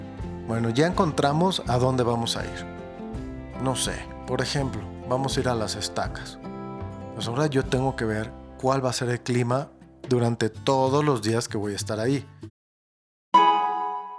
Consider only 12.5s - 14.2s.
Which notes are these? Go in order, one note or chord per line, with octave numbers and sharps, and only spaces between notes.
G#4 F#5 B5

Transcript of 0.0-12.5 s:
Bueno, ya encontramos a dónde vamos a ir. No sé, por ejemplo, vamos a ir a las estacas. Pues ahora yo tengo que ver cuál va a ser el clima durante todos los días que voy a estar ahí,